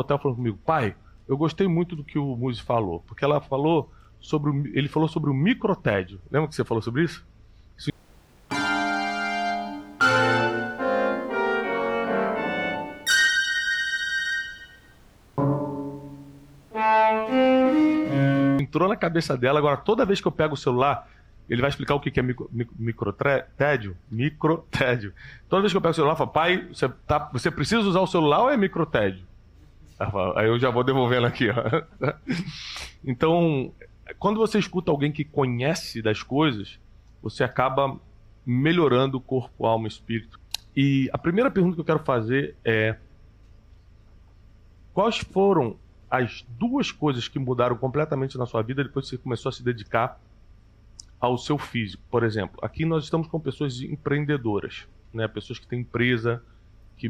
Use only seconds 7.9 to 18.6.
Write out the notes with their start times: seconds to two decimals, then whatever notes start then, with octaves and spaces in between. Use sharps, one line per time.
8.51 G#3 D4 F5 G5 B5
10.01 A#2 C4 A4 F#5 A5 F6 F#6
10.78 G#3 A#3 C4 C#4 F4
11.28 A3 B3 G4 A#4
11.63 F#1 F#2 A#3 C#4 F#4
12.05 E3 G3 A3 A#3 C4 C#4
12.34 A1 F2 G#2 D4 F#5 A5
13.07 F#6 G6 A#6
15.38 C#3 D4
16.74 A3
17.28 C4
17.69 D#4
18.07 C#3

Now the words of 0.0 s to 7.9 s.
hotel falando comigo, pai, eu gostei muito do que o Muzi falou, porque ela falou sobre o, ele falou sobre o microtédio. Lembra que você falou sobre isso? Isso